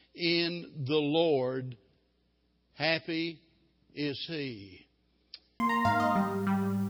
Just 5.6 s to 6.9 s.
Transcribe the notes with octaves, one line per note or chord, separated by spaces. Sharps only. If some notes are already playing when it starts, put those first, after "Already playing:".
Already playing: A#3 C6
A#5
G#2 F5
D#5
G3
G3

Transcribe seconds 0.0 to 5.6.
in the Lord, happy is he.